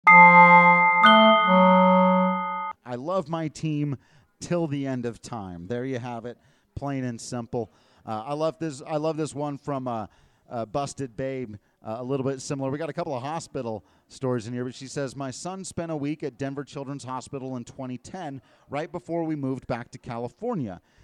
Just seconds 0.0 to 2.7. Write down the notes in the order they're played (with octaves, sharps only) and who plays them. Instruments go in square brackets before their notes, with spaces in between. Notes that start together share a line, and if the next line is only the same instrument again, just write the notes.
[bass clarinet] F3 [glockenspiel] A5 D#6 C7
[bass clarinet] A3 [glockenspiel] D#6 F#6 G7
[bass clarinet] F#3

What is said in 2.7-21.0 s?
I love my team till the end of time. There you have it, plain and simple. Uh, I love this. I love this one from uh, uh, Busted Babe. Uh, a little bit similar. We got a couple of hospital stories in here, but she says my son spent a week at Denver Children's Hospital in 2010, right before we moved back to California.